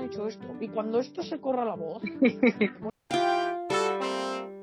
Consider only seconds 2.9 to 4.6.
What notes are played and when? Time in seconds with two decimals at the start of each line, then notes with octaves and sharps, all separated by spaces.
3.11 E3 F4 G4 F5 G5
3.70 G3 F#4 A4
4.00 A3 A#3 C4